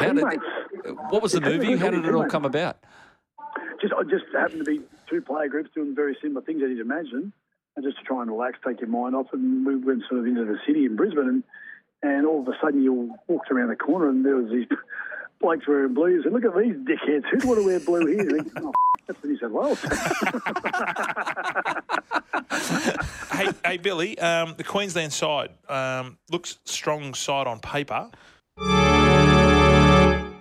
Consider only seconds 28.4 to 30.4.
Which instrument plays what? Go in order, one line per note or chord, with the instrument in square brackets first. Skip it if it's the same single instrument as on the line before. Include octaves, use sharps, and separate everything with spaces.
[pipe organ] D2 F#3 G#4 A4 D6